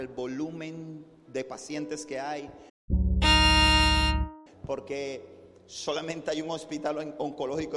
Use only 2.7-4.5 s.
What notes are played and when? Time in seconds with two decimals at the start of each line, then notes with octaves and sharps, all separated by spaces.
2.90 G#1 C#2 F#3
3.22 D#4 F6